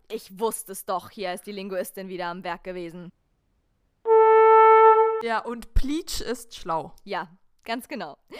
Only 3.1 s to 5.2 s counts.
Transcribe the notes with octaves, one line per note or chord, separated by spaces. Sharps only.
A4